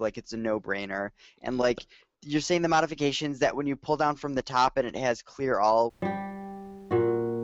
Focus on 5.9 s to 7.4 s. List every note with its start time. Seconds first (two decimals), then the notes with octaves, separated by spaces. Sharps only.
6.02 G3 G4
6.91 A#2 F#4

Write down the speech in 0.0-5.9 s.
Like it's a no-brainer, and like you're saying the modifications that when you pull down from the top and it has clear all,